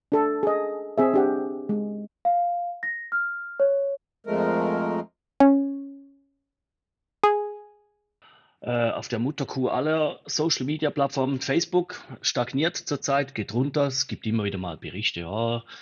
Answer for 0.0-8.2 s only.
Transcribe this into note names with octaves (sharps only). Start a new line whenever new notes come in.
D4 A4
G#4 D#5
C4 G#4 E5
D4 G4 F#5
G#3
F5
A#6
F6
C#5
F2 F3 G#3 A3 A#4
C#4
G#4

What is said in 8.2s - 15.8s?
Äh, auf der Mutterkuh aller Social Media Plattformen, Facebook stagniert zurzeit, geht runter. Es gibt immer wieder mal Berichte, ja,